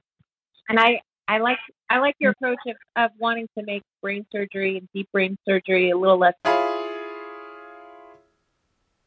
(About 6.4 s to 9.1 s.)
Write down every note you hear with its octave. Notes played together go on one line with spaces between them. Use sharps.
E4 F4 G#4 C#5 F5 B5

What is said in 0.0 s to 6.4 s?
And I, I like I like your mm. approach of, of wanting to make brain surgery and deep brain surgery a little less